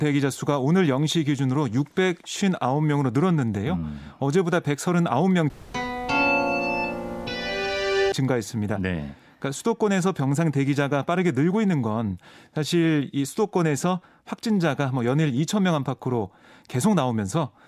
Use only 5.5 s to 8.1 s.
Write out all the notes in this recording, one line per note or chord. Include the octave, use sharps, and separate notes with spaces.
B3
A#2 F3 C#4 D4 F5 A5
G4 B4 D5